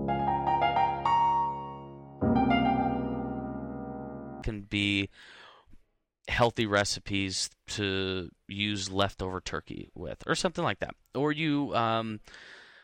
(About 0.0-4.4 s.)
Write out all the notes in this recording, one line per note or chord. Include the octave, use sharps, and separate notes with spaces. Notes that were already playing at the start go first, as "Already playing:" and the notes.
Already playing: C#2 C#3 F3 G#3
F5 G#5
G#5
G5 A#5
G5 A#5
F5 G#5
G5 A#5
A#5 C#6
C#2 C3 G3 A#3
G5
F5
G5
G5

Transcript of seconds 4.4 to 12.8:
can be healthy recipes to use leftover turkey with, or something like that. Or you. Um,